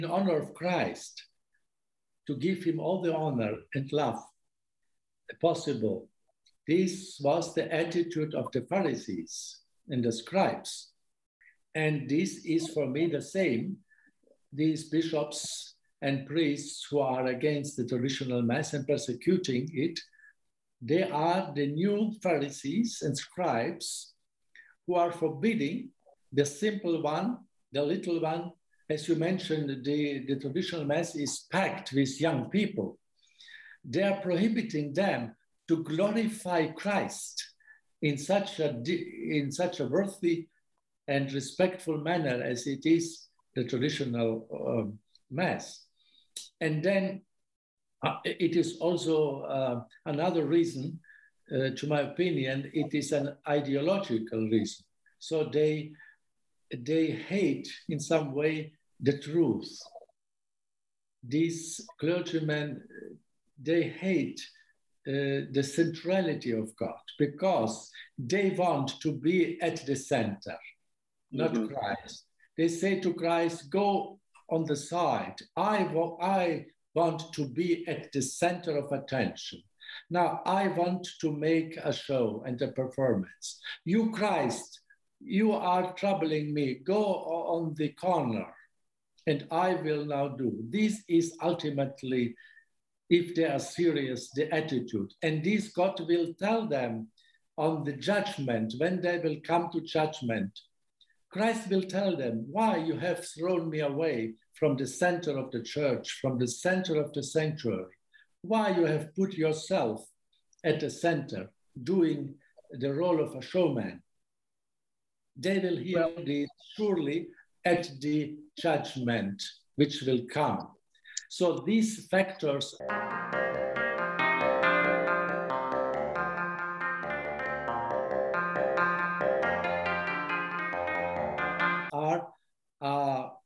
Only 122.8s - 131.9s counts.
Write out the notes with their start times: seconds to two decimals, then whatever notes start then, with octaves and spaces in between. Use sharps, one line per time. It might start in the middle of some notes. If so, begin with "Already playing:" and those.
Already playing: C2
122.89 A#2 G#3
123.11 F3 A#3
123.33 C2 A#3
123.54 C2
123.76 C2 A#3
123.98 F3
124.19 C3 D#4
124.41 C2
124.63 F3 D4
124.85 C2
125.07 F3
125.29 C2
125.50 C3
125.72 C2
125.94 D2
126.16 F3
126.37 F3
126.59 F3
126.81 F3 C4
127.03 D2
127.10 D4
127.25 D2
127.39 C4
127.46 D2
127.68 A#2
127.91 C2
128.11 C2
128.34 F3
128.56 C2
128.77 F3
128.99 F3
129.21 C2
129.42 F2 A#3
129.64 F2 F4
129.86 F3 G4
130.07 D3 G4
130.29 F3 G#4
130.51 F3
130.59 D#4
130.73 F2
130.87 D#4
130.95 F2
131.16 D2
131.38 F3 D4
131.60 F3 D4